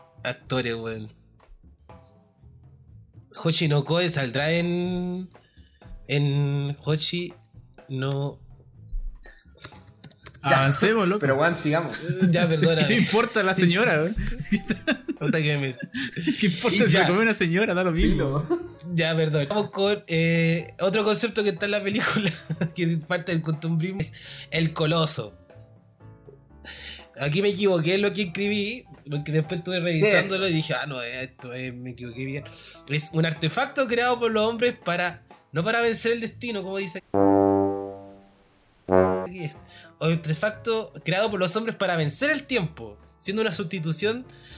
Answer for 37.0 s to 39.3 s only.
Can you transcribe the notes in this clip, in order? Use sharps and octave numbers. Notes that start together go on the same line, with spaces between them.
G2
F#2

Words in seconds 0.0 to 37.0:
actores, weón. Hoshi no Koe saldrá en. En Hoshi no. Avancemos, loco. Pero, weón, sigamos. Ya, ¿Qué perdona. importa a la señora? weón? Puta que me- ¿Qué importa si se come una señora? Da lo mismo. Filo. Ya, perdón. Vamos con eh, otro concepto que está en la película, que es parte del costumbrismo, es el coloso. Aquí me equivoqué en lo que escribí, porque después estuve revisándolo y dije, ah, no, esto es, me equivoqué bien. Es un artefacto creado por los hombres para, no para vencer el destino, como dice